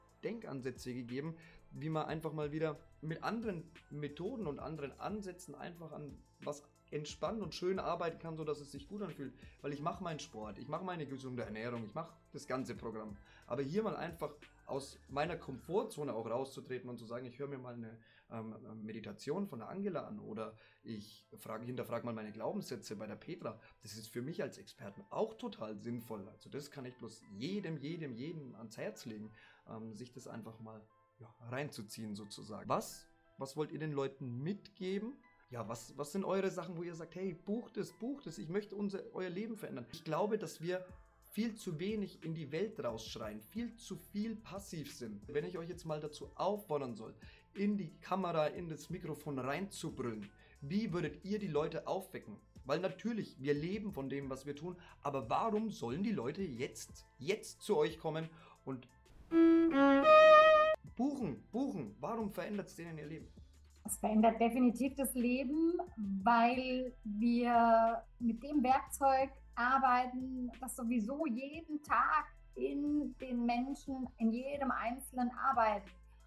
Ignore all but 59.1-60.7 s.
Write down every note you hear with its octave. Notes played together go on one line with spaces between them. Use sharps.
E4
C#4
D#5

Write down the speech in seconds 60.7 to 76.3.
buchen, buchen? Warum verändert es denen ihr Leben? Es verändert definitiv das Leben, weil wir mit dem Werkzeug arbeiten, das sowieso jeden Tag in den Menschen, in jedem Einzelnen arbeitet.